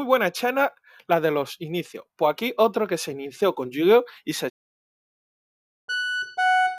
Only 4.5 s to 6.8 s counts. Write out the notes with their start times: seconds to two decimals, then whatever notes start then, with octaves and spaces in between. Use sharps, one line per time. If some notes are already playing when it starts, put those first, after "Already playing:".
5.89 F#6
6.38 F#5